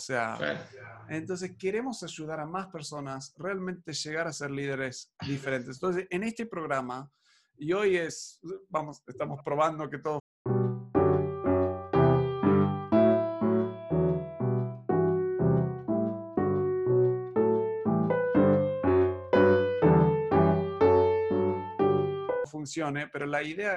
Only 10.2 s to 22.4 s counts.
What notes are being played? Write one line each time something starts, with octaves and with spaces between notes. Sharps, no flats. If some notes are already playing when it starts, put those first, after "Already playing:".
B2 G3
F#2 D3 F#3 G4
F#2 F#3
E2 C3 E3 G4
G2 D3 G3
A2 F#3 E4
A2 F#3
E2 D3 F#3
B2 G3
G2 E3 G3 F#4
E2 C3 G3
A2 G3 E4
G2 D3 F#3 F#4
B2 F#3
A2 F#3 A4
A2 E3 G3 G4
B4
G2 D3 G3 C5
F#2 F#3
G2 F#3 B4
E2 D3 G3 A4
F#2 E3 G3 G4
F#2 F#3 A4
G2 F#3
G2 D3 F#3 G4
B4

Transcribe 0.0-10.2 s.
sea, entonces queremos ayudar a más personas realmente llegar a ser líderes diferentes. Entonces, en este programa, y hoy es, vamos, estamos probando que todo